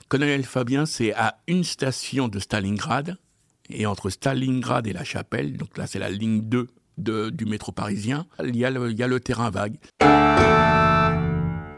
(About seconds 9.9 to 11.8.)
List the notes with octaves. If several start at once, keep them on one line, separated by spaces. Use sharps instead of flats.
D2 A3 G#4 F#5 D6 E6
F#1 E2 A#3 F#4 A4